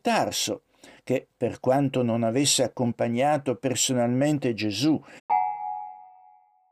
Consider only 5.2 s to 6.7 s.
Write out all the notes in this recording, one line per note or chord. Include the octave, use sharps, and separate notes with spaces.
F#5 G#5 A#5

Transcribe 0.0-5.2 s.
Tarso, che, per quanto non avesse accompagnato personalmente Gesù